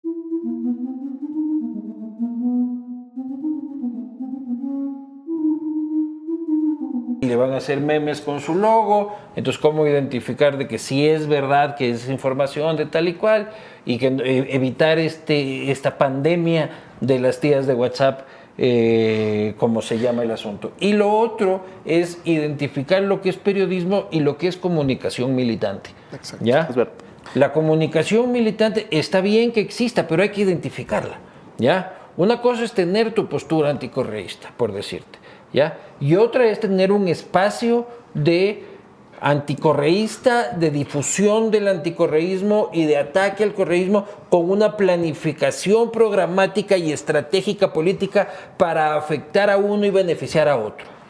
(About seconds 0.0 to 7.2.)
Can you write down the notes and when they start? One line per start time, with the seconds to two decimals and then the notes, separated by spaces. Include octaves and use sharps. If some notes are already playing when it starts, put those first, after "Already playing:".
0.04 E4
0.30 E4
0.43 A#3
0.62 B3
0.82 C4
1.01 C#4
1.21 D4
1.34 D#4
1.47 D#4
1.60 A#3
1.73 G#3
1.86 A3
1.98 A3
2.18 A#3
2.38 B3
3.16 C4
3.29 C#4
3.42 D#4
3.54 C#4
3.68 C#4
3.80 B3
3.93 A3
4.19 C4
4.32 C#4
4.46 B3
4.59 C#4
5.27 E4
5.38 D#4
5.50 D4
5.63 D#4
5.75 D#4
5.88 D#4
6.27 E4
6.47 D#4
6.60 D#4
6.67 D4
6.80 C4
6.92 B3
7.06 B3